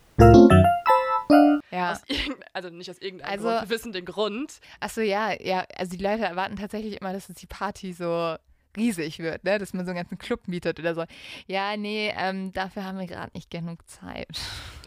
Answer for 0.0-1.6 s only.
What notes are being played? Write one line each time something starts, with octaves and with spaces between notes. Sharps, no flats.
C2 A2 F4 A#4 F5 E6
A3 C4 C#4 F4
F#2 D#3 F#3 E5 A6
F5
C5 A5 B5 E6
D4 D#5 F5 F#5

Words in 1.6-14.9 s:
Ja. Also nicht aus irgendeinem Also- Grund, wir wissen den Grund. Achso, ja, ja, also die Leute erwarten tatsächlich immer, dass es die Party so riesig wird, ne? dass man so einen ganzen Club mietet oder so. Ja, nee, ähm, dafür haben wir gerade nicht genug Zeit.